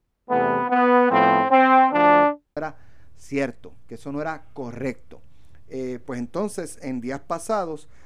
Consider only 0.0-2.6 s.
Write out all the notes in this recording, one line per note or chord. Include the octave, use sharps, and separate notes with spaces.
E2 C3 E3 A3 B3
B3
A2 F3 B3 C4
C4
D2 D3 F3 D4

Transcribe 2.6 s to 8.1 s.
era cierto, que eso no era correcto. Eh, pues entonces, en días pasados,